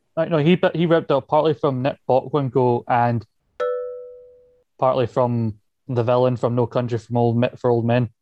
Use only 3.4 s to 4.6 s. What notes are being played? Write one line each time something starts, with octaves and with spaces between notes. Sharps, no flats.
B4 D5 E6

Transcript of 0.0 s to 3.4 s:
No, he he ripped it off partly from Nick Bockwinkel and